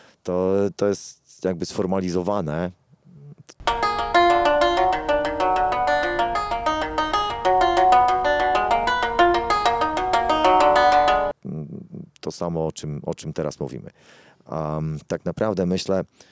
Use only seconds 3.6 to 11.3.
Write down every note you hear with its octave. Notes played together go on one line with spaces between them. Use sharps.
A#3
G#4
A#3
F4
D3
D4
F4
F#3
D#3
D4
D#3
F#3
D3
B3
D4
F3
A#3
G#4
A#3
D#4
D#3
D#4
G#4
A#3
F#3
F4
F#3
B3
B2
D4
B2
G#3
A#3
B4
A#3
F4
A#3
G#4
A#3
D#4
B2
A#3
D#4
F#3
D3
B3
D3
G#3